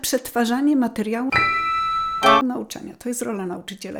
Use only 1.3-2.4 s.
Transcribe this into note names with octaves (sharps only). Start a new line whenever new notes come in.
E6 B6 D7
C#3 A3 G5 D6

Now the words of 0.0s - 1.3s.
przetwarzanie materiału